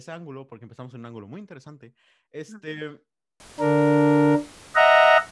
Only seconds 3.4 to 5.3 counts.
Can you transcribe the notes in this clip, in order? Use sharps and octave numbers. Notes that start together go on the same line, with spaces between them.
D3 D4 A#4
D#5 E5 F#5 A#5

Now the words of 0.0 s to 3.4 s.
ese ángulo, porque empezamos en un ángulo muy interesante, este,